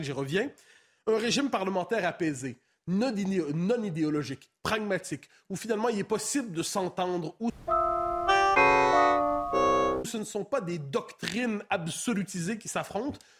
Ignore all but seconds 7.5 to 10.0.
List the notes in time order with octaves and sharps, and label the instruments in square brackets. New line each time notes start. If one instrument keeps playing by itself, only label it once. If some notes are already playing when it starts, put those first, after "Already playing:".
[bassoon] F4 [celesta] E5 D#6 E6
[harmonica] G4 D5
[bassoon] C#3 [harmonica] F#4 A4 B4 [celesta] G6 C7 D#7
[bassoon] D4 [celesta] F5 C#6 D#6
[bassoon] C2 [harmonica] C#5